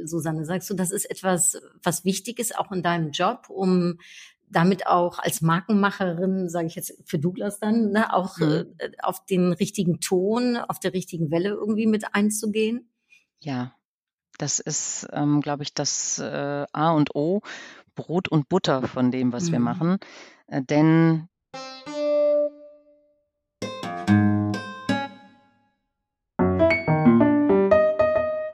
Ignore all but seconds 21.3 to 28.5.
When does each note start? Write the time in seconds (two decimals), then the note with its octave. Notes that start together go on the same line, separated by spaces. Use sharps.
21.54 C4
21.86 D4
23.62 C5
23.83 F2
24.08 G#2
24.54 C5
24.89 C#4
26.39 F#2
26.59 E4
26.70 C#7
26.88 D#3
27.05 A#2
27.20 D4
27.49 G3
27.71 D#5
27.99 D#5
28.16 D#5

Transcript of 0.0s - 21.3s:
Susanne, sagst du, das ist etwas, was wichtig ist, auch in deinem Job, um damit auch als Markenmacherin, sage ich jetzt für Douglas dann, ne, auch Mhm. äh, auf den richtigen Ton, auf der richtigen Welle irgendwie mit einzugehen? Ja, das ist, ähm, glaube ich, das äh, A und O, Brot und Butter von dem, was wir Mhm. machen. Äh, denn